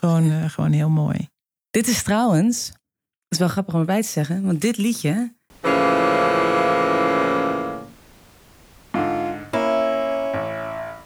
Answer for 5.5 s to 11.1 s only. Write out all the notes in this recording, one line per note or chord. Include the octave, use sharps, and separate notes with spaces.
A2 C#3 E3 F3 A#3 C#4
G#2 D3 F4
A#3 C#4 E4
A1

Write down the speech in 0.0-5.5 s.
gewoon, eh, gewoon heel mooi. Dit is trouwens, dat is wel grappig om erbij te zeggen, want dit liedje